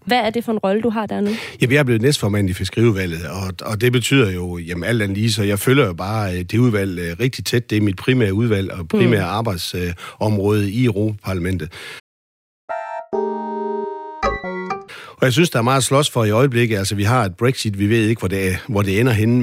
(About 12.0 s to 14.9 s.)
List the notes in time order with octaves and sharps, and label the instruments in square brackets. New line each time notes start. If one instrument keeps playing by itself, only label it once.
[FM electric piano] E5 F5 A#5 [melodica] G5 A5
[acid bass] A3 [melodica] D#4 [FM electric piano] G4 G#4
[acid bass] G#1 [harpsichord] G4 G#4 C#5 [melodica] G5 [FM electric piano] B6
[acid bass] F#3 [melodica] A#4 C#6
[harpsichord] G4